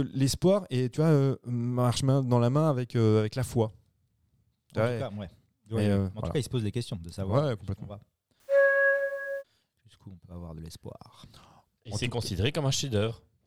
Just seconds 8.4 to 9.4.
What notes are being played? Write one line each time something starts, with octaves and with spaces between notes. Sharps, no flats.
C#5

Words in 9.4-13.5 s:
Jusqu'où on peut avoir de l'espoir. Et c'est considéré comme un chef-d'œuvre